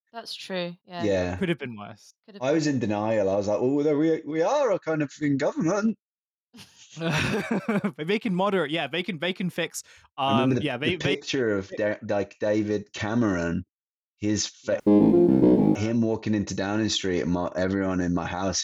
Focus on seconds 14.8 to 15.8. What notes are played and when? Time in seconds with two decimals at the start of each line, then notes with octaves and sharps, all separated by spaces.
14.87 G#2
15.00 A1
15.12 F3
15.28 C2
15.42 B1
15.57 G#1